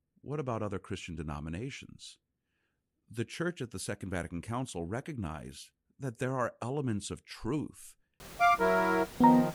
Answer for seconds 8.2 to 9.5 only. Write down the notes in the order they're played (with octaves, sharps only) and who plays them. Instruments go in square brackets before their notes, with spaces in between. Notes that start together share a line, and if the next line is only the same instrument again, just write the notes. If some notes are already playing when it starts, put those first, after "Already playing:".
[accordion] F5 D6
F#3 E4 A#4
[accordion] D#3 F3 [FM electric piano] B3 A#5